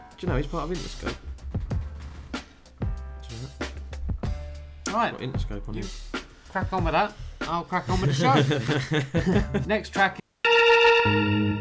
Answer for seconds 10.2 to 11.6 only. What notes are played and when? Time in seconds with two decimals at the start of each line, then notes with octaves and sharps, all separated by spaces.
10.45 A#4 A5 A#5
11.05 G#2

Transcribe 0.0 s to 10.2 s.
Do you know he's part of Interscope? Right. Got Interscope on him. Crack on with that. I'll crack on with the show. Next track